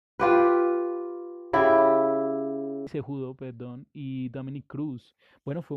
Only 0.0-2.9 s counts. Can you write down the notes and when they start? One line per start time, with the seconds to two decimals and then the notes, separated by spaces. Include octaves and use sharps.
0.20 F4 G4 B4
1.53 C#3 E4 G4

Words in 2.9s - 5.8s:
Sejudo, perdón, y Dominic Cruz. Bueno, fue